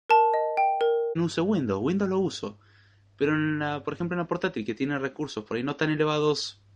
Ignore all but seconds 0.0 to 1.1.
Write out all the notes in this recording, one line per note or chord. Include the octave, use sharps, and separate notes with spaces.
A#4 A5
D#5
G5
A#4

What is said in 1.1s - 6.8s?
no use Windows, Windows lo uso. Pero en la, por ejemplo en la portátil que tiene recursos por ahí no tan elevados,